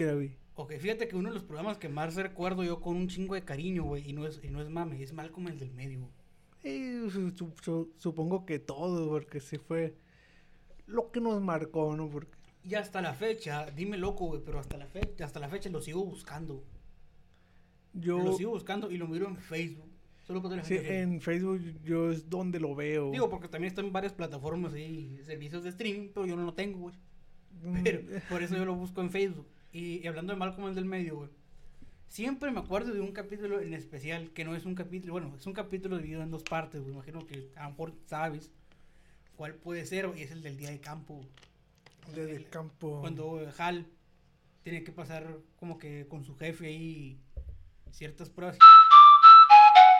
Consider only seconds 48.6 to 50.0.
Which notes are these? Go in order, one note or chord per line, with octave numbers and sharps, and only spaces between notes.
E6
D6
E6
G#5
F#5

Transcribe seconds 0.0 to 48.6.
la vi. Ok, fíjate que uno de los programas que más recuerdo yo con un chingo de cariño, güey, y no es, y no es mame, es Malcolm el del medio. güey. Y su- su- su- supongo que todo, porque sí fue lo que nos marcó, ¿no? Porque Y hasta la fecha, dime loco, güey, pero hasta la fecha, hasta la fecha lo sigo buscando. yo. Lo sigo buscando y lo miro en Facebook. Solo Sí, en Facebook yo es donde lo veo. Digo, porque también está en varias plataformas y servicios de streaming, pero yo no lo tengo, güey. Mm, Pero por eso yo lo busco en Facebook. Y, y hablando de Malcolm el del medio, güey. Siempre me acuerdo de un capítulo en especial, que no es un capítulo, bueno, es un capítulo dividido en dos partes, güey. Imagino que a lo mejor sabes cuál puede ser, y es el del día de campo. El campo. Cuando Hal tiene que pasar como que con su jefe ahí ciertas pruebas